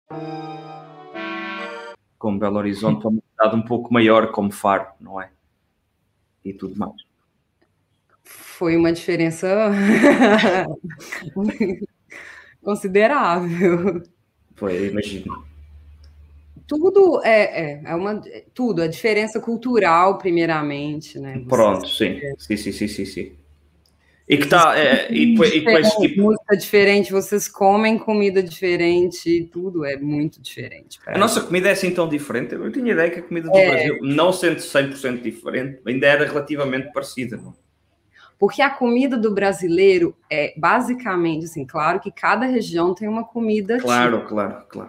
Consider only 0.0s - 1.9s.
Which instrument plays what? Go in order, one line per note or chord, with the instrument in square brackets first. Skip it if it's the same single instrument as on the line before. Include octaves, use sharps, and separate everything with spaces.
[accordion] D3 [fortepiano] D#3 E4 [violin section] D#4 G5 D#6
[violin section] F#4
[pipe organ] G3 A3 [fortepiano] E4
[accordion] A#4 D5 G6